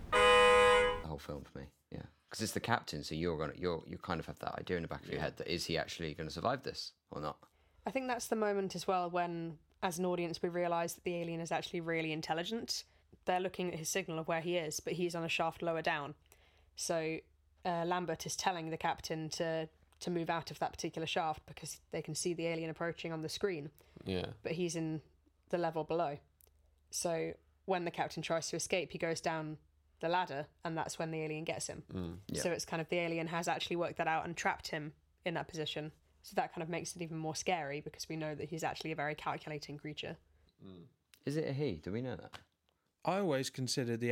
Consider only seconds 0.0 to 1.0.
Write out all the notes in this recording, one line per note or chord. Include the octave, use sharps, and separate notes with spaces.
G#3 D#4 B4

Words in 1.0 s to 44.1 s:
the whole film for me. Yeah, because it's the captain, so you're gonna you're you kind of have that idea in the back of your head that is he actually going to survive this or not? I think that's the moment as well when, as an audience, we realise that the alien is actually really intelligent. They're looking at his signal of where he is, but he's on a shaft lower down. So uh, Lambert is telling the captain to to move out of that particular shaft because they can see the alien approaching on the screen, Yeah. but he's in the level below. So when the captain tries to escape, he goes down the ladder, and that's when the alien gets him. yeah. So it's kind of the alien has actually worked that out and trapped him in that position. So that kind of makes it even more scary because we know that he's actually a very calculating creature. Is it a he? Do we know that? I always considered the